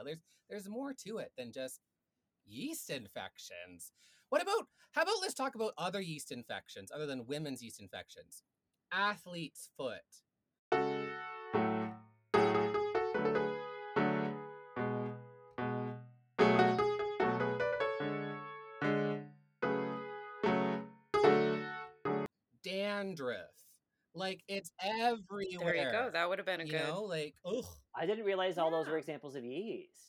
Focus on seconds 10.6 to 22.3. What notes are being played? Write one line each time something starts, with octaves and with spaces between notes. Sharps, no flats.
C#3 G#3 F#4 A4
A2 F#3 A3
A2 F#3 A3 G#4
G#4
G#4
F#4 A4
D3 F#3 A3 B4
A4
G#4 B4
D3 F#3 A3
B2 G#3
B2 G#3
B2 F#3 A3 G#4
G#4
F#4
G#4
G#4
B2 F#3 A3 F#4 A4
G#4 B4
B4 D5
B4
A4 C#5
D3 G#3
D3 G#3
C#3 F#3 A3 G#4 B4
C#3 F#3 A3
G#4
D3 F#3 A3 F#4 A4
D3 F#3 A3 G#4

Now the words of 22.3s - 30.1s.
dandruff. Like it's everywhere. There you go. That would have been a you good. know, like ugh. I didn't realize all those were examples of yeast.